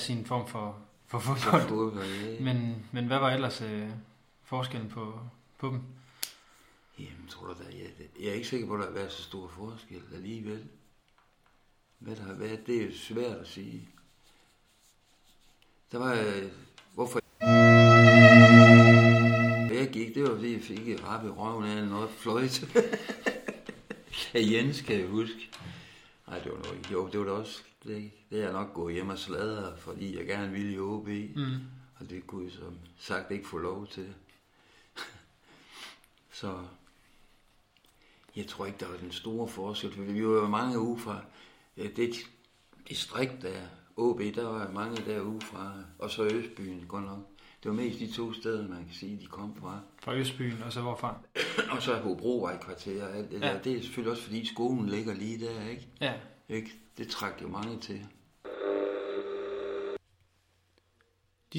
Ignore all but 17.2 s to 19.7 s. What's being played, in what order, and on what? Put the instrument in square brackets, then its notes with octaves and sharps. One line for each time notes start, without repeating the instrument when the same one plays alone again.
[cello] A#2 E5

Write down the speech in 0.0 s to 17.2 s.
sin form for, for For fodbold. fodbold, ja. Men, men hvad var ellers øh, forskellen på, på dem? Jamen, tror du da, jeg, jeg er ikke sikker på, at der har været så stor forskel alligevel. Hvad der har været, det er svært at sige. Der var, øh, hvorfor